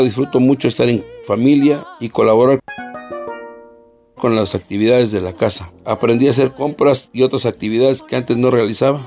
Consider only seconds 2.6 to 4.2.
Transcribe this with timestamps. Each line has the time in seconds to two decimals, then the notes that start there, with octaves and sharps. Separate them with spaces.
2.68 G#5
2.78 B3 F#5
2.94 D#5
3.10 F4 D5
3.27 A#4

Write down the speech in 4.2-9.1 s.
con las actividades de la casa. Aprendí a hacer compras y otras actividades que antes no realizaba